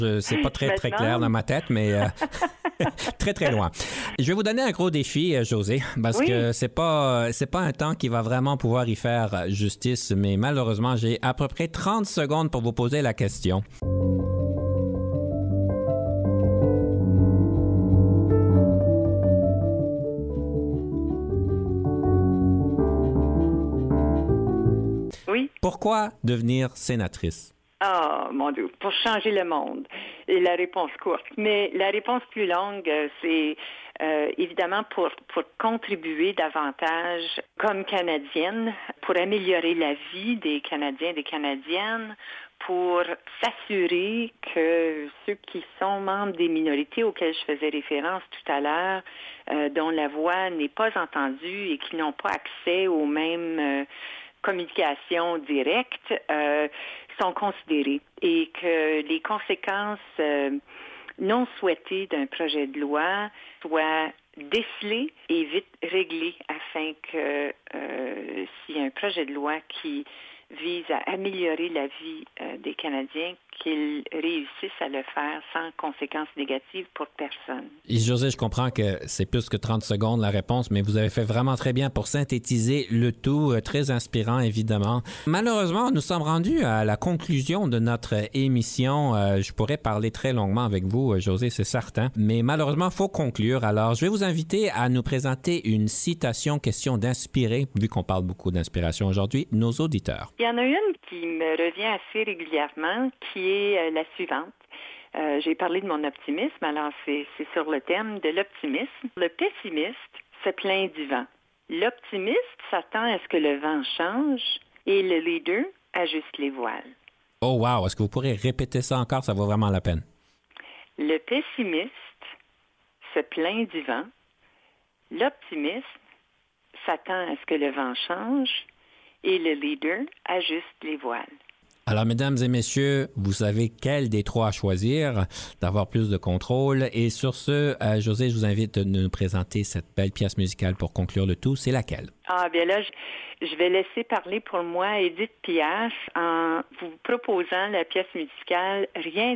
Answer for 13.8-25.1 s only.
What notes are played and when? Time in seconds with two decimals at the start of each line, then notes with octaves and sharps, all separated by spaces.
13.82 F#1 C5
14.01 F#2 B4
14.19 F#1 C5
14.37 D3 D5
14.57 F#1 C5
14.75 F#2 B4
14.94 F#1 C5
15.12 D3 D5
15.31 G1 E5
15.42 E5
15.50 G2 D5
15.69 G1 C5
15.87 D3 E5
16.06 G1 D5
16.25 G2 C5
16.43 G1 C5
16.62 D3 B4
16.81 G1
17.00 F#2
17.18 G1
17.37 E3
17.56 G1
17.74 F#2
17.92 G1
18.11 E3
18.30 G1 A4
18.49 F#2
18.55 D5
18.68 G1
18.81 D5
18.86 E3
19.05 G1 D5
19.23 F#2 D5
19.42 G1 E5
19.60 E3 D5
19.79 D3 D5
19.99 D3
20.04 A4
20.18 D2
20.30 B4
20.36 D2
20.54 D3 A4
20.73 D3 F#4
20.92 D2 E4
21.10 D2 F#4
21.28 F#1 G4
21.48 F#2 G4
21.66 F#1 F#4
21.85 D3 F#4
22.03 F#1 F#4
22.22 F#2
22.41 F#1
22.60 D3
22.78 D2 G4
22.97 C3
23.15 D2
23.35 E3
23.53 D2
23.72 C3
23.90 D2
24.09 E3
24.28 A1 G4
24.47 A2 F#4
24.65 A1 G4
24.83 E3 G4